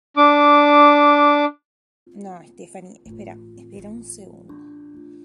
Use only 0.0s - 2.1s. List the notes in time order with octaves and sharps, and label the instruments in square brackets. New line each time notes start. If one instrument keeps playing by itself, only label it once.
[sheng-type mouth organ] D4 D6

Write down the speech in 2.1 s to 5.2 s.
no, Stephanie, espera, espera un segundo.